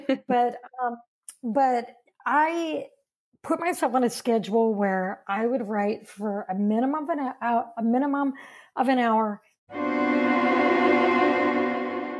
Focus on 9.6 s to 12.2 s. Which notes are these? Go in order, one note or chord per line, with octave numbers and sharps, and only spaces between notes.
B3 C4 D4 F4 F#4 C5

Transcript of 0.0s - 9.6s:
but, um, but I put myself on a schedule where I would write for a minimum of an hour, a minimum of an hour